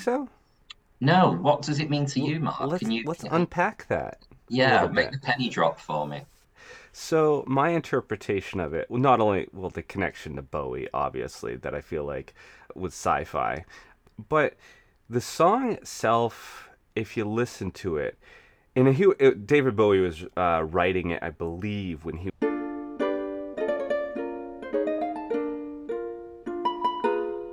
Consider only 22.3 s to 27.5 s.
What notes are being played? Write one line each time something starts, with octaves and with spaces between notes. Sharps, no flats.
D4 F4 A4
D4 G4 B4 D5
C#4 F4 A4 D#5
D5
C#5
D5
C#4 F4 A#4
C5
D#4 G#4 B4 C#5
D#5
F5
A5
D4 F#4 A#4
F4 A#4
D4 F4
B5
B5
F4 G#4 B4 A#5